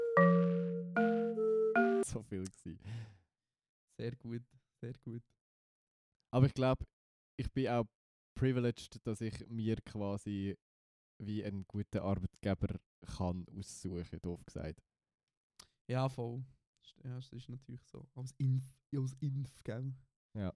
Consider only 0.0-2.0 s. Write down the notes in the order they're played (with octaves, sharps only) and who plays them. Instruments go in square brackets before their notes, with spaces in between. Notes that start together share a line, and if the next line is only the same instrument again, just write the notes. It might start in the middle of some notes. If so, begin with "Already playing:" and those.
Already playing: [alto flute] A#4
[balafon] F3
[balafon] A3 [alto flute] A#4
[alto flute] A4
[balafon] A#3 [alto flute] G4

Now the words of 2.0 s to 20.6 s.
so viele gewesen. Sehr gut, sehr gut. Aber ich glaube, ich bin auch privileged, dass ich mir quasi wie einen guten Arbeitgeber kann aussuchen, doof gesagt. Ja, voll. Ja, das ist natürlich so. Als Inf, als Inf, gell? Ja,